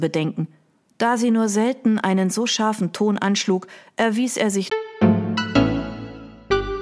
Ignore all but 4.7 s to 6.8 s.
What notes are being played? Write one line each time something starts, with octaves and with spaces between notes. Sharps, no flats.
A4
G#2 F3 F#3 A3
B5 E6 F#6
A1 A2 B3 C#4 E5 F6
G1 G4 D6 F#6